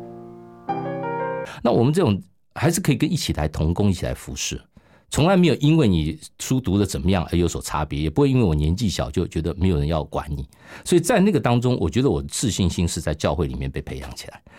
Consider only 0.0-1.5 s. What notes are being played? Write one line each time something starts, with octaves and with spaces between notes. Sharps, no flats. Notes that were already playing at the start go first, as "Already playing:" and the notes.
Already playing: A#2 F3
C3 E3 G5
C#5
A#4
C5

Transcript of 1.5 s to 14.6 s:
那我们这种还是可以跟一起来同工，一起来服侍，从来没有因为你书读的怎么样而有所差别，也不会因为我年纪小就觉得没有人要管你。所以在那个当中，我觉得我的自信心是在教会里面被培养起来。